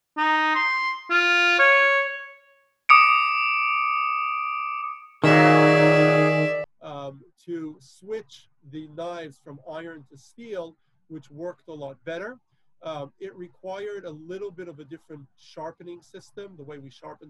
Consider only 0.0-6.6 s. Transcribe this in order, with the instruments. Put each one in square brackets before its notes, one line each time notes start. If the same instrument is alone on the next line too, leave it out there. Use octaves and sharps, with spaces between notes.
[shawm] D#4
C6
F4
C#5
[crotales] D6 D#6 C#7 D7
[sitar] A#2 F#3 [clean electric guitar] D#3 [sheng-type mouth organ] G#4 [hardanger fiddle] D5 E5